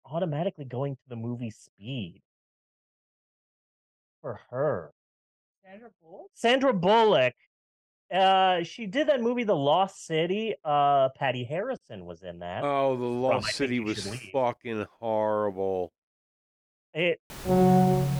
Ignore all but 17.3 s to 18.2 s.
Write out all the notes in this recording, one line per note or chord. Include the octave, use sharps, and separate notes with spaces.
C#2 C#3 F3 F#3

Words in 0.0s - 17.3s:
automatically going to the movie Speed? For her. Sandra Bullock. Sandra Bullock. Uh, she did that movie, The Lost City. Uh, Patti Harrison was in that. Oh, the Lost Think City was fucking horrible. It